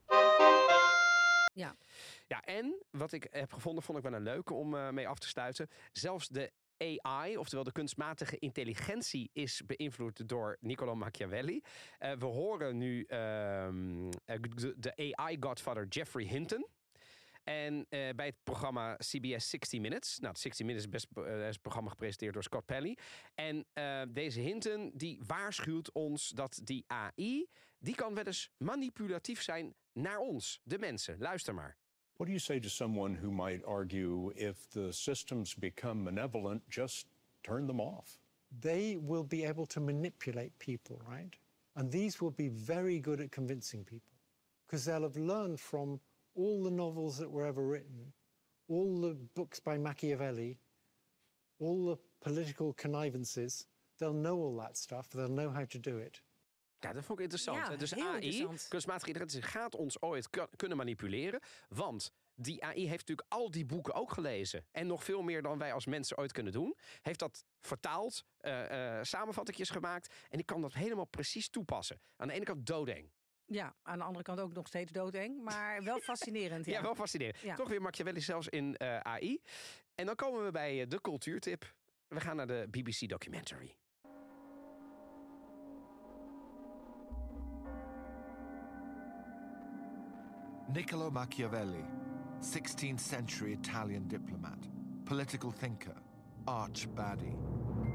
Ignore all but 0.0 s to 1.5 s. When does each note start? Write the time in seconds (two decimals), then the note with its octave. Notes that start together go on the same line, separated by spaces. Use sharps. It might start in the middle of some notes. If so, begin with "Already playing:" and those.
0.11 G4 C5 D#5
0.39 D#4 G4 C5
0.68 C5 F5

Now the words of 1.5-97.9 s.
Ja. Ja, en wat ik heb gevonden, vond ik wel een leuke om eh, mee af te sluiten. Zelfs de AI, oftewel de kunstmatige intelligentie, is beïnvloed door Niccolo Machiavelli. Eh, we horen nu ehm, eh, de, de AI-godfather Jeffrey Hinton. En eh, bij het programma CBS 60 Minutes. Nou, 60 Minutes is, best, is een programma gepresenteerd door Scott Pelley. En eh, deze Hinton die waarschuwt ons dat die AI... die kan wel eens manipulatief zijn naar ons, de mensen. Luister maar. What do you say to someone who might argue if the systems become malevolent, just turn them off? they will be able to manipulate people, right? And these will be very good at convincing people because they'll have learned from all the novels that were ever written, all the books by Machiavelli, all the political connivances. They'll know all that stuff, they'll know how to do it. Ja, dat vond ik interessant. Ja, dus AI, interessant. kunstmatige intelligentie, gaat ons ooit ku- kunnen manipuleren. Want die AI heeft natuurlijk al die boeken ook gelezen. En nog veel meer dan wij als mensen ooit kunnen doen. Heeft dat vertaald, eh eh samenvattingjes gemaakt. En die kan dat helemaal precies toepassen. Aan de ene kant doodeng. Ja, aan de andere kant ook nog steeds doodeng, maar wel fascinerend. Ja, Ja, wel fascinerend. Ja. Toch weer Machiavelli zelfs in eh, AI. En dan komen we bij eh, de cultuurtip. We gaan naar de BBC documentary. Niccolo Machiavelli, 16th century Italian diplomat, political thinker, arch baddie.